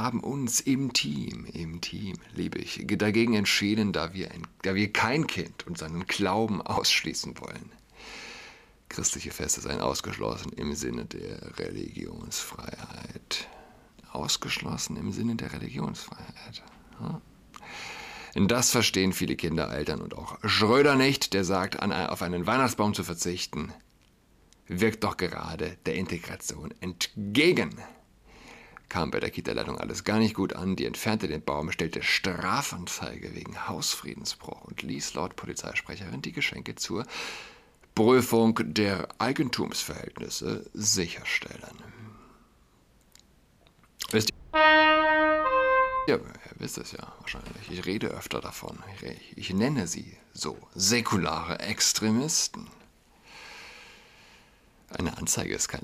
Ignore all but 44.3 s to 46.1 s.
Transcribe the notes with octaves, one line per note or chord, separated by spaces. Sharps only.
D#4
D#4
C5